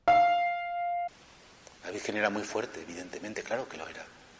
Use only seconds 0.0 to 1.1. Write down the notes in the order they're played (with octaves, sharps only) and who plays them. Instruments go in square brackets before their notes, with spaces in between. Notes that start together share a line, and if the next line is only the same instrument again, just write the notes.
[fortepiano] F5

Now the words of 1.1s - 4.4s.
La Virgen era muy fuerte, evidentemente, claro que lo era